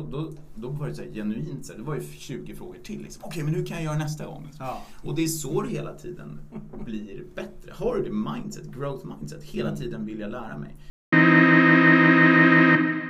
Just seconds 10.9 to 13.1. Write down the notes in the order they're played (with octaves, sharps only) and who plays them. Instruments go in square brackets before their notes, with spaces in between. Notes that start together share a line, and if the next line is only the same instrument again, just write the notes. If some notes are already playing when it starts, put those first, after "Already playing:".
[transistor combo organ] E3 C4 D#4